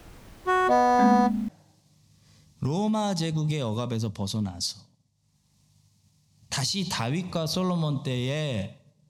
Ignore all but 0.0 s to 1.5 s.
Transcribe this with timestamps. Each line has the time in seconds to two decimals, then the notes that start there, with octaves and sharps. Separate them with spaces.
0.47 F#4
0.69 B3 D#5
0.99 G#3 A#3 C4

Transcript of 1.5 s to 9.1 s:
로마 제국의 억압에서 벗어나서 다시 다윗과 솔로몬 때의